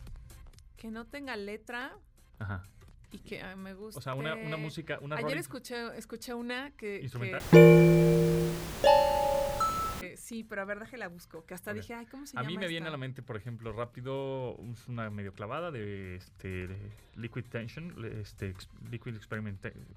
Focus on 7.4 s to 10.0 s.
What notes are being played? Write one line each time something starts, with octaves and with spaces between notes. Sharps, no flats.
E3 F4 A#4 D5 D7
C#5 D5 G#5 A5
E6